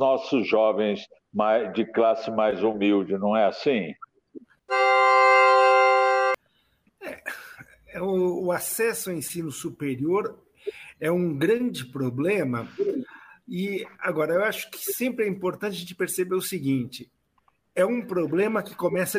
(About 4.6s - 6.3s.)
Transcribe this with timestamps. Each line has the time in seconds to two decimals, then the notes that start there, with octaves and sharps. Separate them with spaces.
4.71 G4 C5 F6